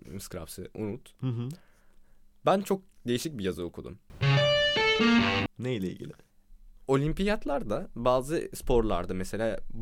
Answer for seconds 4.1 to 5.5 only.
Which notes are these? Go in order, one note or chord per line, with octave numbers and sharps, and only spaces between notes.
C#3
D5
A4
A#3
G2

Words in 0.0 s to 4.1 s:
Scraps'ı unut. Hı hı. Ben çok değişik bir yazı okudum.